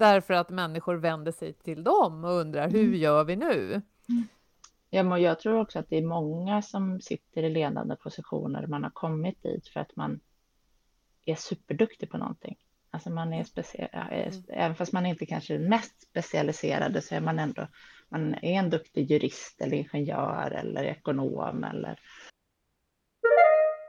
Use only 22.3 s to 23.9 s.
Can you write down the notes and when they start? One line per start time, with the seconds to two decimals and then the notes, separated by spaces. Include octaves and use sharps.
23.24 A#4
23.31 D5
23.37 F5
23.43 D#5